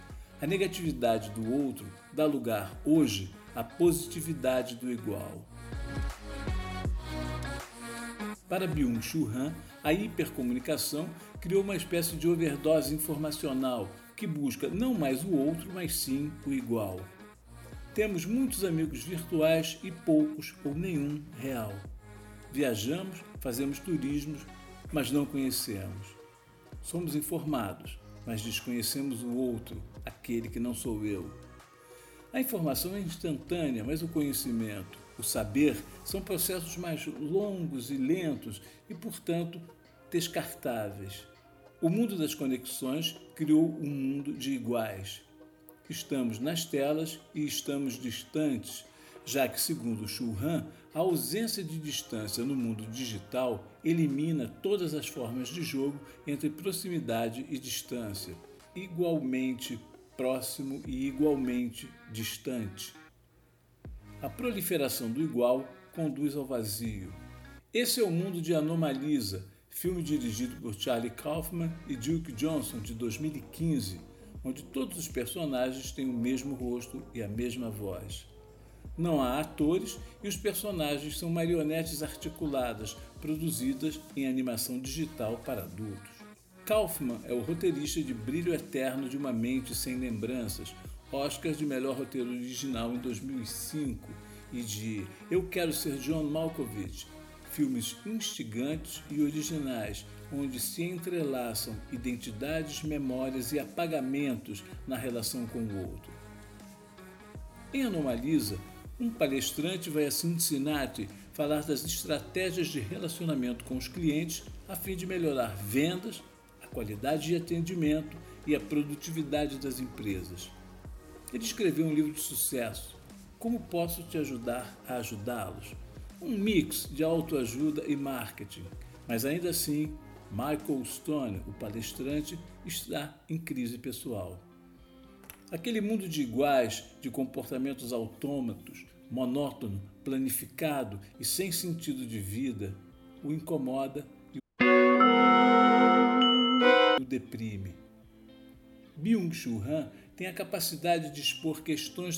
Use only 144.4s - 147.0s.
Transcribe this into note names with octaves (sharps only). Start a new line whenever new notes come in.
B3 F#4 C#5 C7
F3 G#3 A#4 F#5 E6
F#7
D#4 B4 C5 F#5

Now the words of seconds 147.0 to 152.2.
o deprime. Byung-Chul Han tem a capacidade de expor questões